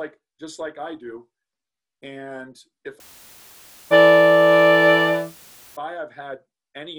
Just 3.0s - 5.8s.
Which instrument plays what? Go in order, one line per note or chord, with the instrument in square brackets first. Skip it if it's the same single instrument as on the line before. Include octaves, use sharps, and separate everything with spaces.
[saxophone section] E3 A4 D5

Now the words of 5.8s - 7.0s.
I have had any